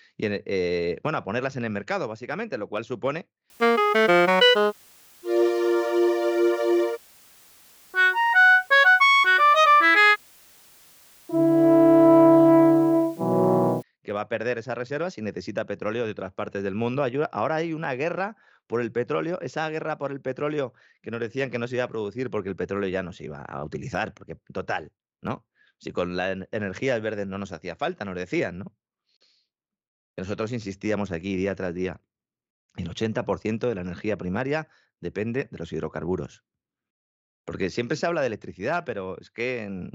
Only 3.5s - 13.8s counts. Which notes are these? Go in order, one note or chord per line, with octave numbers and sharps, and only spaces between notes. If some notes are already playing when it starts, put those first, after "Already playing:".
A#3
G#4
A3
F3
F#3
B4
G#3
F4 A#4 D5
F#4
A#5
F#5
C#5
F#5
C#6
F#4
D5
D#5
D5
E4
G#4
D3 E4
B2 D#3 E3 F#3